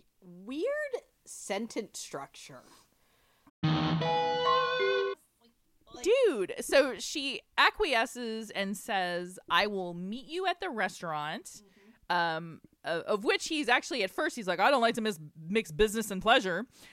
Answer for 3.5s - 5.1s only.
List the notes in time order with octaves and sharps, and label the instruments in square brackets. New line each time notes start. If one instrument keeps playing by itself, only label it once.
[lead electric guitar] E2 D#3
[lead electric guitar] B4 [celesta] E5 G#5
[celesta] E5 C6 C#6
G4